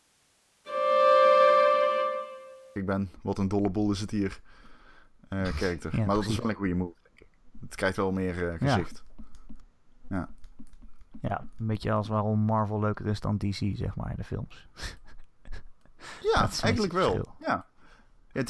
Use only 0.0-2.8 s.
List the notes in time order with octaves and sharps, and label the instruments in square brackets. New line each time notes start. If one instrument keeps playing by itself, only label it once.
[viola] C5 D5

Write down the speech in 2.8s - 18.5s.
ik ben. Wat een dolle boel is het hier. Ja, maar dat is wel een goede move, denk ik. Het krijgt wel meer gezicht. Ja, een beetje als waarom Marvel leuker is dan DC, zeg maar, in de films. Ja, eigenlijk wel. ja. Het